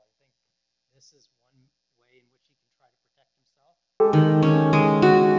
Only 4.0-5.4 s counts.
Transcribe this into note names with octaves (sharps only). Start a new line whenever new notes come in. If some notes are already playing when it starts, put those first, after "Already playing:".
Already playing: G#3 G4 A4
D#3
C#4
G#3
F#4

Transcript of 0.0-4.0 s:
I think this is one way in which he can try to protect himself.